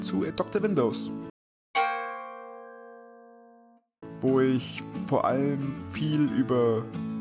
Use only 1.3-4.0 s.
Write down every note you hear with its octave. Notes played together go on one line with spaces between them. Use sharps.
A#3 C5 G5 C#6